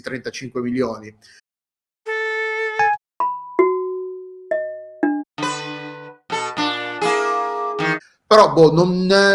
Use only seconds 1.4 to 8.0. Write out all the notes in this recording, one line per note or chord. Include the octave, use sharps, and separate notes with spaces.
A4
G#5
B5
F#4
D#5
D4
D3 B4
B2 A4
A#2 D4
A#3 E4 G#4
E2 D#3